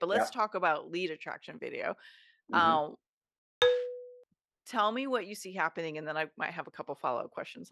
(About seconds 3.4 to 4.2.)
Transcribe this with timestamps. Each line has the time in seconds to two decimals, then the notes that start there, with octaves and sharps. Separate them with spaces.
3.62 B4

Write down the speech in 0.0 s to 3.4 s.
But let's Yeah. talk about lead attraction video. hmm Um,